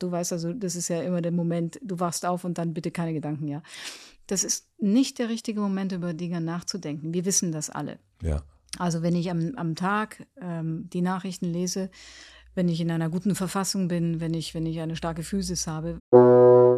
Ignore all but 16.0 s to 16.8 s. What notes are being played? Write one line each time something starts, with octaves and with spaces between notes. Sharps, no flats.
B2